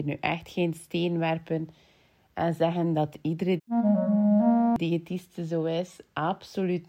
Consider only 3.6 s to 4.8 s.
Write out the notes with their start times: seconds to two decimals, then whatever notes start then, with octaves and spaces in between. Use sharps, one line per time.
3.70 A#3
3.82 G#3
3.95 F#3
4.07 G#3
4.40 A#3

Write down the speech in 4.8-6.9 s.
diëtiste zo is. Absoluut